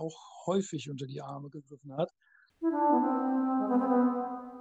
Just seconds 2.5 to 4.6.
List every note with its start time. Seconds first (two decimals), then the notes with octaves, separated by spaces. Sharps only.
2.61 E4
2.71 D4
2.91 B3
3.00 C4
3.59 G#3
3.68 B3
3.79 C4
3.88 B3